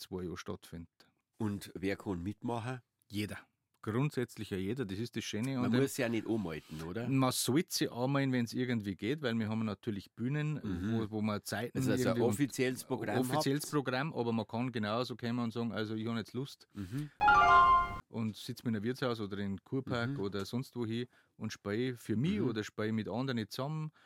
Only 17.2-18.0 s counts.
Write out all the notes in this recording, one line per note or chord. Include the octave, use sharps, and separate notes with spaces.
G#5
F6
D6
F5
C6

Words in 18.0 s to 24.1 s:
Und sitze mir in einem Wirtshaus oder in Kurpark oder sonst wo hin und spiele für mich oder spiele mit anderen zusammen.